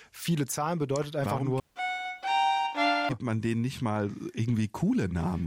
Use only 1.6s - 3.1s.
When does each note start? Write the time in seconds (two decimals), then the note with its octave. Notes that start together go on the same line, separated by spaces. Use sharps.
1.77 F#5
2.23 G5 A#5
2.75 D4 F5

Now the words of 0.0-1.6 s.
Viele Zahlen bedeutet einfach Warum nur.